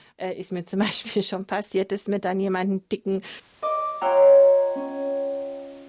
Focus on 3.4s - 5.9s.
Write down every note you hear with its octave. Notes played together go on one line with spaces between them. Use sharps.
D#5 D6
F4 C#5 F#5 G5 A#5 E6
C#4